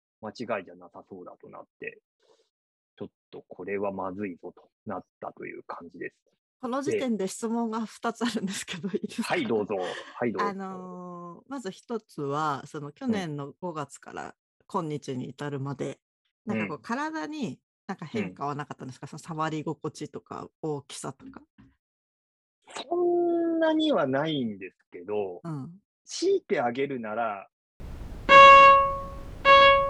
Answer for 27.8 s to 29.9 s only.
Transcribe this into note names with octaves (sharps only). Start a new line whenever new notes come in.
C#5
C#5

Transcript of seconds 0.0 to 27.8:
間違いじゃなさそうだとなって、ちょっとこれはまずいぞとなったという感じです。この時点で質問が2つあるんですけど、いいですか？はい、どうぞ。はい、どうぞ。あのーまず一つは、その去年の5月から今日に至るまで、なんかこうう体になんか変化はなかったんですか、その触り心地とか大きさとか。そんなにはないんですけど、うん。強いてあげるなら、